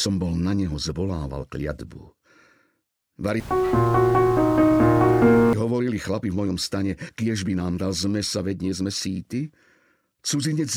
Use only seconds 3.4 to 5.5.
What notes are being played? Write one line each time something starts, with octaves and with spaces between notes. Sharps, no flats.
F#4
A#2
F#4
F#4
D#4
D#4
A#2
F#4
A#3